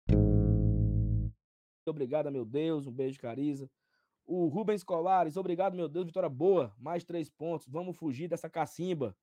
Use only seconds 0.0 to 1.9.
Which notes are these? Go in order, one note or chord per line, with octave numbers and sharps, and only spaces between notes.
A1 G#2